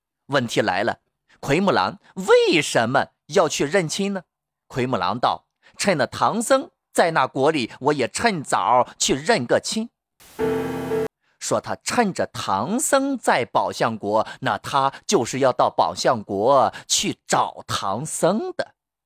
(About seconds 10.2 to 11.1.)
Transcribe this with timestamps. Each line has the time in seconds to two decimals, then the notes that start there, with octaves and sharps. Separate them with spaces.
10.39 F1 F2 E3 A#3 A4
10.90 E3 A#3 A4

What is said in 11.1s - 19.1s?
说他趁着唐僧在宝象国，那他就是要到宝象国去找唐僧的，